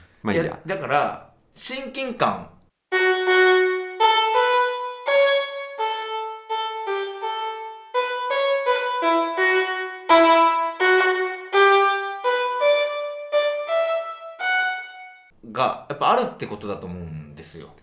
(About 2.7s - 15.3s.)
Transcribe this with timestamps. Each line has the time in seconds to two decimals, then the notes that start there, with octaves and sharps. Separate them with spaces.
2.92 F#4
3.27 F#4
4.00 A4
4.35 B4
5.07 C#5
5.79 A4
6.50 A4
6.87 G4
7.22 A4
7.94 B4
8.30 C#5
8.67 B4
9.02 E4
9.38 F#4
10.09 E4
10.81 F#4
11.53 G4
12.24 B4
12.61 D5
13.33 D5
13.68 E5
14.40 F#5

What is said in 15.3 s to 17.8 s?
がやっぱあるってことだと思うんですよ。